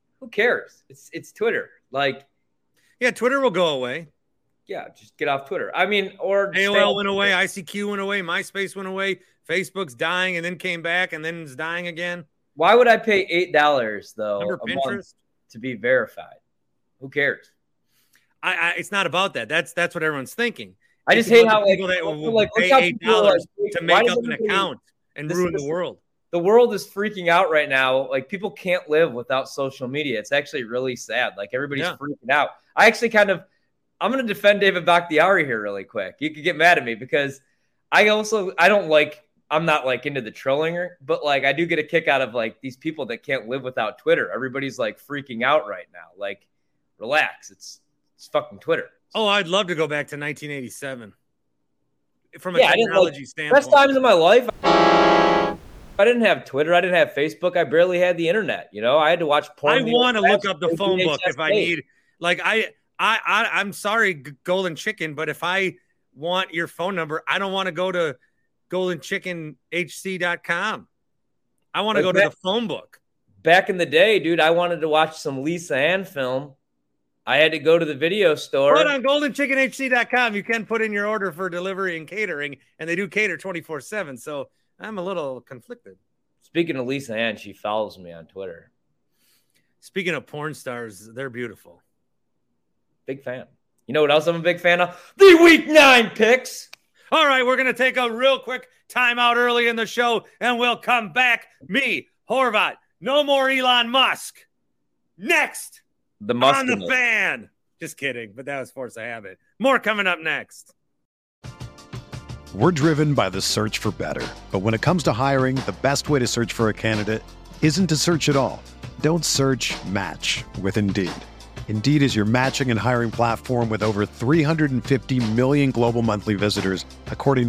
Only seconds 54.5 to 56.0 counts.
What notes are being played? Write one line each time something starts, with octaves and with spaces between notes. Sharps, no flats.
E3 F3 G3 G#3 C#4 E4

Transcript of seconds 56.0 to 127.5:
I didn't have Twitter. I didn't have Facebook. I barely had the internet. You know, I had to watch porn. I want to look up the phone book if I need. Like I, I, I, I'm sorry, Golden Chicken, but if I want your phone number, I don't want to go to goldenchickenhc.com. I want to go back, to the phone book. Back in the day, dude, I wanted to watch some Lisa Ann film I had to go to the video store. But on goldenchickenhc.com, you can put in your order for delivery and catering, and they do cater 24 7. So I'm a little conflicted. Speaking of Lisa Ann, she follows me on Twitter. Speaking of porn stars, they're beautiful. Big fan. You know what else I'm a big fan of? The week nine picks. All right, we're going to take a real quick timeout early in the show, and we'll come back. Me, Horvat, no more Elon Musk. Next the must on the fan. Just kidding, but that was force of habit. More coming up next. We're driven by the search for better, but when it comes to hiring, the best way to search for a candidate isn't to search at all. Don't search. Match with Indeed. Indeed is your matching and hiring platform with over 350 million global monthly visitors, according